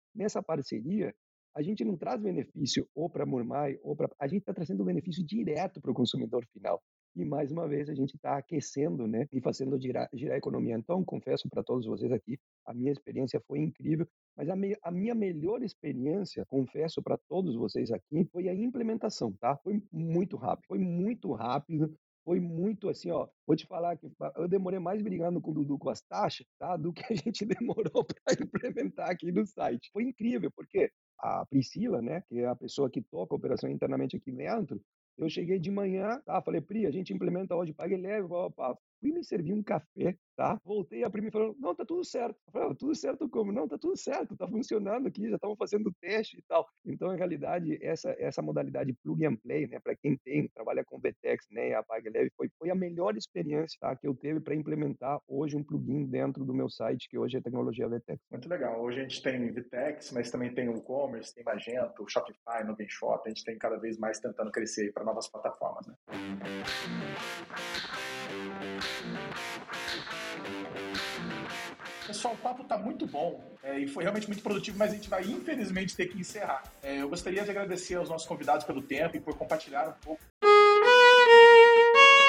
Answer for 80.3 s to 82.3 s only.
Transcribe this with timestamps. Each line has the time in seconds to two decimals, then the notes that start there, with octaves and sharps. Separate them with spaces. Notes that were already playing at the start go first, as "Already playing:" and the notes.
80.44 G#4
80.85 B4
81.28 A#4
81.96 C#5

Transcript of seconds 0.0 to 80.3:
Nessa parceria, a gente não traz benefício ou para a Murmai, ou para. A gente está trazendo benefício direto para o consumidor final. E mais uma vez a gente está aquecendo, né, e fazendo girar, girar a economia. Então, confesso para todos vocês aqui, a minha experiência foi incrível, mas a, me, a minha melhor experiência, confesso para todos vocês aqui, foi a implementação, tá? Foi muito rápido, foi muito rápido, foi muito assim, ó. Vou te falar que eu demorei mais brigando com o Dudu com as taxas, tá? Do que a gente demorou para implementar aqui no site. Foi incrível, porque a Priscila, né, que é a pessoa que toca a operação internamente aqui dentro, eu cheguei de manhã, tá? Falei, Pri, a gente implementa hoje, pague leve, opa. Fui me servir um café, tá? Voltei, a prima falou, não, tá tudo certo. Eu falei, tudo certo como? Não, tá tudo certo, tá funcionando aqui, já estamos fazendo teste e tal. Então, em realidade, essa, essa modalidade plug and play, né, para quem tem, trabalha com VTEX, né, a PagLeve, foi, foi a melhor experiência tá, que eu teve para implementar hoje um plugin dentro do meu site, que hoje é tecnologia VTEX. Muito legal. Hoje a gente tem VTEX, mas também tem o e-commerce, tem Magento, Shopify, Shop, a gente tem cada vez mais tentando crescer para novas plataformas, né? Pessoal, o papo está muito bom é, e foi realmente muito produtivo, mas a gente vai infelizmente ter que encerrar. É, eu gostaria de agradecer aos nossos convidados pelo tempo e por compartilhar um pouco